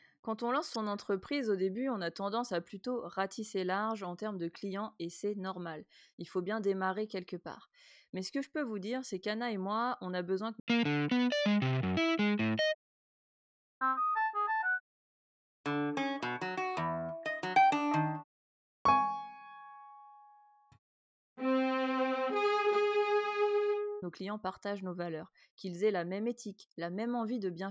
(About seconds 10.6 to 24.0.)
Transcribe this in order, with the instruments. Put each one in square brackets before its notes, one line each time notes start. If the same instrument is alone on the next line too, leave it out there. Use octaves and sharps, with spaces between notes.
[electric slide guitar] A#3
D3
B3
D5
G#3
C3
F#2
E4
G#3
A2
D#5
[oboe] C4
D#6
A5
G#4
A5
F#5
[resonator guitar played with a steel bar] D3
C#4
B2
F#3
F#4
E2
D#5
F#3
G5
D4
D#3
[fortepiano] G#5 C#6
[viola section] C4
G#4
G#4